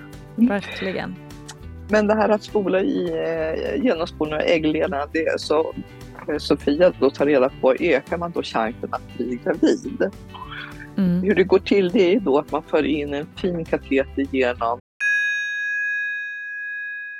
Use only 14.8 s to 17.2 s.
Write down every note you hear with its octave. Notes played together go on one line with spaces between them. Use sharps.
G#6 D#7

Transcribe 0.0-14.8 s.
Verkligen. Men det här att spola i eh, genomspolning av äggledarna, det är så eh, Sofia då tar reda på, ökar man då chansen att bli gravid? Mm. Hur det går till det är då att man för in en fin kateter genom,